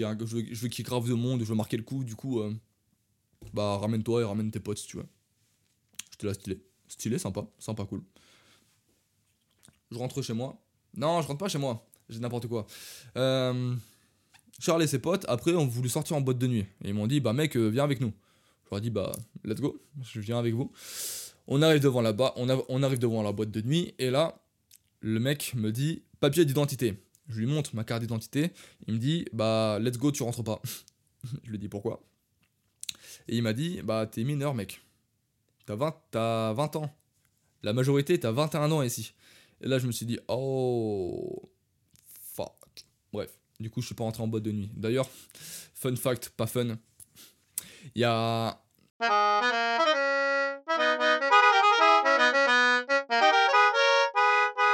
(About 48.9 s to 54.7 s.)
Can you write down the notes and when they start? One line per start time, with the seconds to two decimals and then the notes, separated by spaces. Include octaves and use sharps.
49.02 A#3
49.09 G#3
49.41 B3
49.51 A#3
49.78 E4
49.86 D#4
49.93 C#4
50.69 E4
50.78 B3 D#4
50.99 B3 D#4
51.21 C#4
51.31 G#4 B4
51.41 G#4 B4
51.51 G4 A#4
51.62 G#4
51.71 A#4
51.80 E4 G#4
52.04 C#4 E4
52.18 B3 D#4
52.33 C#4
52.47 B3
52.89 C#4
53.11 A#3
53.21 D#4 G4
53.31 G4 A#4
53.48 C#5
53.53 G#4 B4
53.73 A#4 C#5
54.15 G#4 B4
54.57 G#4 B4